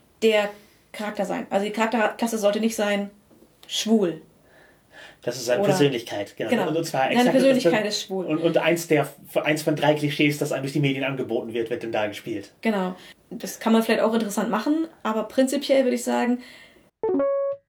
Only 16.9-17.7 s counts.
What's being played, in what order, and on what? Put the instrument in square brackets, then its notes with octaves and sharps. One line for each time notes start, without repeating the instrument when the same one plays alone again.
[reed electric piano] A4
F#4
C#4
C#5